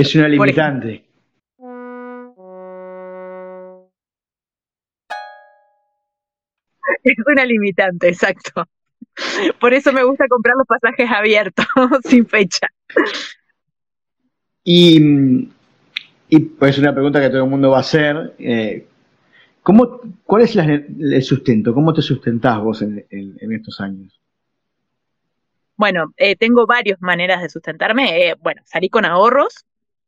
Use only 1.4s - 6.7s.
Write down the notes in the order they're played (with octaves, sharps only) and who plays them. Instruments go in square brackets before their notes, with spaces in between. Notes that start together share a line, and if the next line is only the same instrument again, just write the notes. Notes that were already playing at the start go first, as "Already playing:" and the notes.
[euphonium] B3
F#3
[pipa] D5 D#5 F#5 G#5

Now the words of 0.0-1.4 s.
Es una limitante.